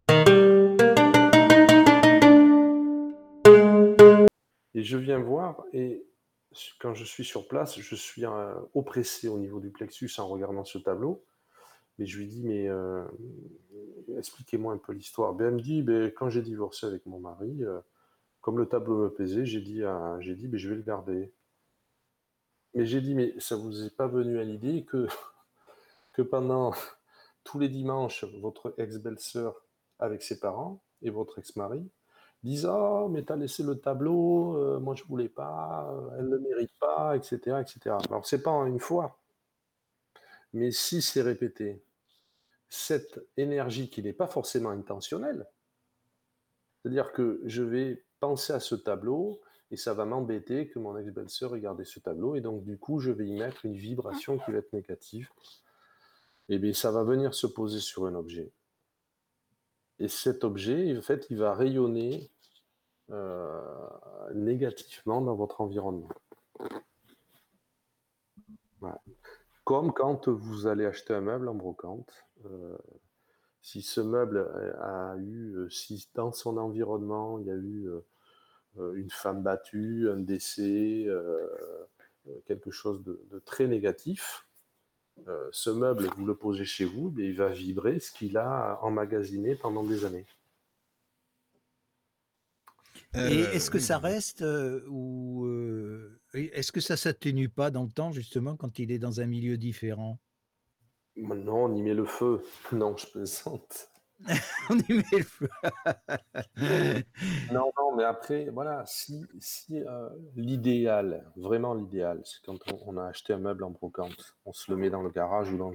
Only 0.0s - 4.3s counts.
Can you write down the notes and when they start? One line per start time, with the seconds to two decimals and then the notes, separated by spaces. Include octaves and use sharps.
0.09 D#3
0.26 G3
0.79 A#3
0.97 D4
1.14 D4
1.33 D#4
1.50 D#4
1.69 D#4
1.86 D4
2.03 D#4
2.22 D4
3.45 G#3
3.99 G#3